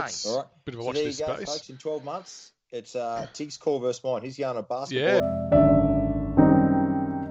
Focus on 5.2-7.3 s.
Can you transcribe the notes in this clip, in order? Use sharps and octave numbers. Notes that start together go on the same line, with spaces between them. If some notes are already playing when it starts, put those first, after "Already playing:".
Already playing: F2 C3 G#3 D5 E5
G#1 F#2 D3 D5 E5
F#2 D#3 G3 C4 D#4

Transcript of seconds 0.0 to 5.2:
that's All right. bit of a So watch there you this go, space. folks. In 12 months, it's uh, Tig's call versus mine. He's going to basketball Yeah.